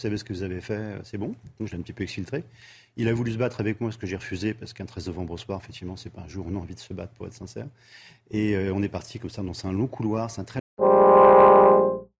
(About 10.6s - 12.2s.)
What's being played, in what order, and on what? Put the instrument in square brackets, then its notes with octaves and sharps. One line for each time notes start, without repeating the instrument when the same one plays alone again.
[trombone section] A#1 G3 G#3 C5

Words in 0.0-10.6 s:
savez ce que vous avez fait. C'est bon. Donc je l'ai un petit peu exfiltré. Il a voulu se battre avec moi, ce que j'ai refusé, parce qu'un 13 novembre au soir, effectivement, c'est pas un jour où on a envie de se battre, pour être sincère. Et euh, on est parti comme ça dans un long couloir, c'est un très